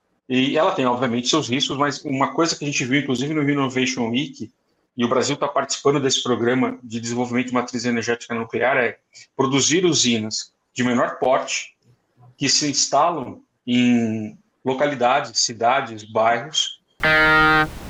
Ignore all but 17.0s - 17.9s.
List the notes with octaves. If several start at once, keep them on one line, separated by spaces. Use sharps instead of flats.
D#3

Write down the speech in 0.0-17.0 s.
e ela tem, obviamente, seus riscos, mas uma coisa que a gente viu, inclusive no Innovation Week, e o Brasil está participando desse programa de desenvolvimento de matriz energética nuclear, é produzir usinas de menor porte que se instalam em localidades, cidades, bairros,